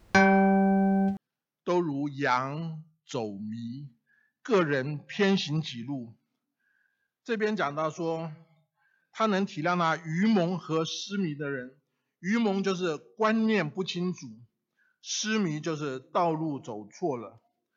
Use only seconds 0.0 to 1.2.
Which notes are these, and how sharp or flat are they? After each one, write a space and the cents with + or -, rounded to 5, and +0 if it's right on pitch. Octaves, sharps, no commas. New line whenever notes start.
G3 -10 G5 -25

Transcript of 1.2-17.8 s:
都如羊走迷，个人偏行己路。这边讲到说，他能体谅那愚蒙和失迷的人。愚蒙就是观念不清楚，失迷就是道路走错了。